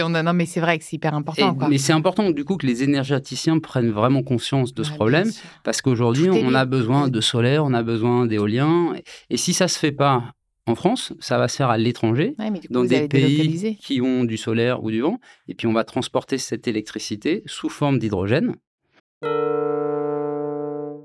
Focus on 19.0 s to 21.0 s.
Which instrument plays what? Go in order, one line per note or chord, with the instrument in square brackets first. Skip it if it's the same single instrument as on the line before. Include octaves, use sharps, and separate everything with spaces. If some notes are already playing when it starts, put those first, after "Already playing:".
[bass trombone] D3 [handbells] A4 A#4